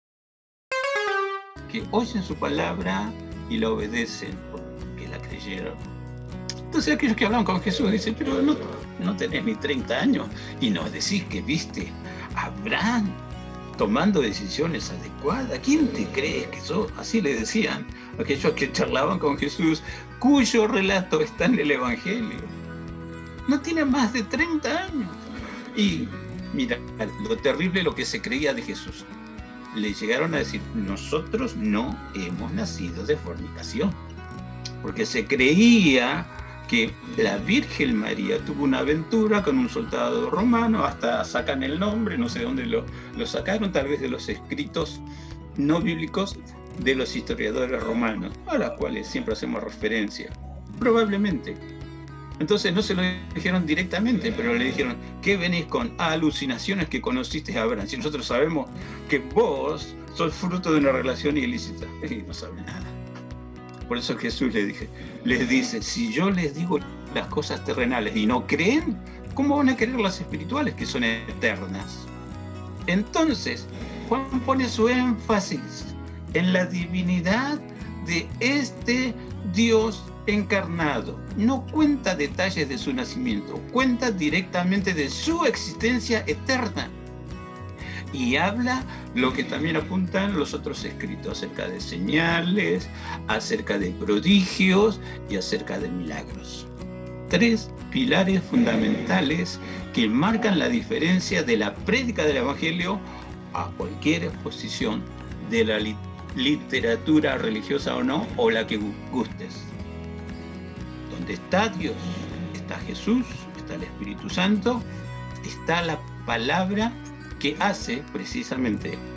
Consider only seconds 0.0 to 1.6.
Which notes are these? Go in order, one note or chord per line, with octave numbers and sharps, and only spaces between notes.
C5
C#5
G#4
G4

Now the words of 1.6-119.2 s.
que oyen su palabra y la obedecen porque la creyeron. Entonces aquellos que hablan con Jesús dicen, pero no, no tenés ni 30 años y nos decís que viste a Abraham tomando decisiones adecuadas. ¿Quién te crees que sos? Así le decían aquellos que charlaban con Jesús, cuyo relato está en el Evangelio. No tiene más de 30 años. Y mira, lo terrible lo que se creía de Jesús. Le llegaron a decir, nosotros no hemos nacido de fornicación. Porque se creía que la Virgen María tuvo una aventura con un soldado romano, hasta sacan el nombre, no sé dónde lo, lo sacaron, tal vez de los escritos no bíblicos de los historiadores romanos, a los cuales siempre hacemos referencia. Probablemente. Entonces no se lo dijeron directamente, pero le dijeron, ¿qué venís con alucinaciones que conociste a Abraham? Si nosotros sabemos que vos sos fruto de una relación ilícita. Y no sabe nada. Por eso Jesús les, dije, les dice, si yo les digo las cosas terrenales y no creen, ¿cómo van a creer las espirituales que son eternas? Entonces, Juan pone su énfasis en la divinidad de este Dios encarnado. No cuenta detalles de su nacimiento, cuenta directamente de su existencia eterna y habla lo que también apuntan los otros escritos acerca de señales, acerca de prodigios y acerca de milagros. Tres pilares fundamentales que marcan la diferencia de la prédica del Evangelio a cualquier exposición de la literatura religiosa o no, o la que gustes. Donde está Dios, está Jesús, está el Espíritu Santo, está la palabra que hace precisamente